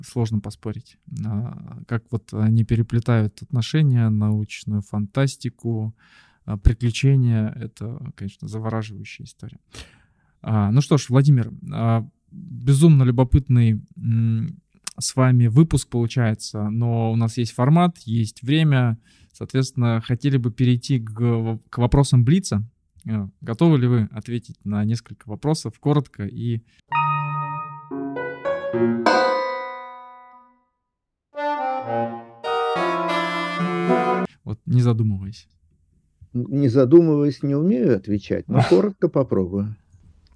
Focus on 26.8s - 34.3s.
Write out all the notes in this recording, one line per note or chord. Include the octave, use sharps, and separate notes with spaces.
D3 A#5 D#6
C#3
B4
C#5
A#2
B3 C5
D4
C4
A#2
G4 A#4 D#5 F#5 D#6
F3 C#4 E4 F4
D4
D3 F3
F#3 B3 F4 E5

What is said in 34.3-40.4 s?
вот не задумываясь? Не задумываясь, не умею отвечать, но коротко попробую.